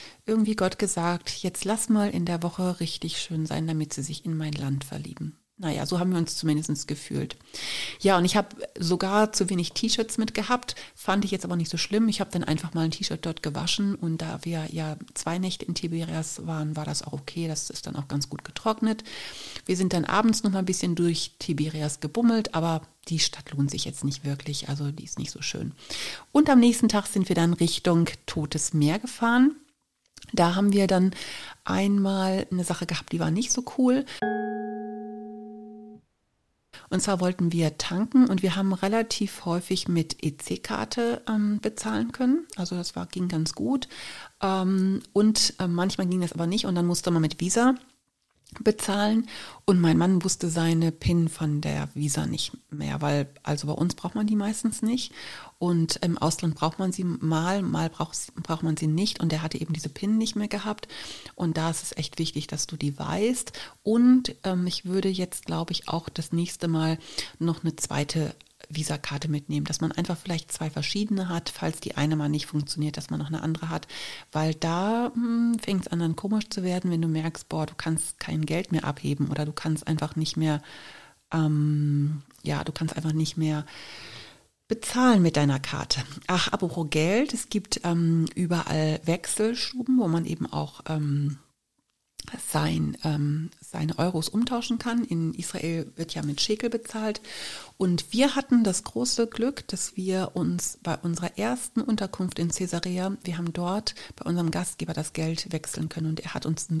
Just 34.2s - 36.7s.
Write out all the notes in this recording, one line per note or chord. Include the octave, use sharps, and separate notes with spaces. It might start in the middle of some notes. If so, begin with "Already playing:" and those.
A3 G#4 F#5 G#6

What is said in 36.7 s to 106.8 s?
Und zwar wollten wir tanken und wir haben relativ häufig mit EC-Karte ähm, bezahlen können. Also das war, ging ganz gut. Ähm, und äh, manchmal ging das aber nicht und dann musste man mit Visa bezahlen und mein Mann wusste seine PIN von der Visa nicht mehr, weil also bei uns braucht man die meistens nicht und im Ausland braucht man sie mal, mal braucht, braucht man sie nicht. Und er hatte eben diese PIN nicht mehr gehabt. Und da ist es echt wichtig, dass du die weißt. Und ähm, ich würde jetzt glaube ich auch das nächste Mal noch eine zweite Visakarte mitnehmen, dass man einfach vielleicht zwei verschiedene hat, falls die eine mal nicht funktioniert, dass man noch eine andere hat, weil da hm, fängt es an dann komisch zu werden, wenn du merkst, boah, du kannst kein Geld mehr abheben oder du kannst einfach nicht mehr, ähm, ja, du kannst einfach nicht mehr bezahlen mit deiner Karte. Ach, apropos Geld, es gibt ähm, überall Wechselstuben, wo man eben auch ähm, sein, ähm, seine Euros umtauschen kann. In Israel wird ja mit Schekel bezahlt. Und wir hatten das große Glück, dass wir uns bei unserer ersten Unterkunft in Caesarea, wir haben dort bei unserem Gastgeber das Geld wechseln können und er hat uns einen